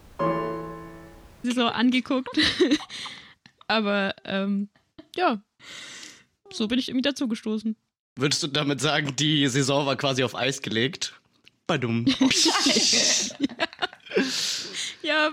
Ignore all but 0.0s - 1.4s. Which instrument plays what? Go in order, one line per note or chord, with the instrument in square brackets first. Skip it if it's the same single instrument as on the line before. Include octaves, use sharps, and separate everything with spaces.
[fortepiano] E3 A4 C#5 C6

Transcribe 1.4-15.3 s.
Saison angeguckt. Aber ähm, ja, so bin ich irgendwie dazu gestoßen. Würdest du damit sagen, die Saison war quasi auf Eis gelegt? Badum. Ja,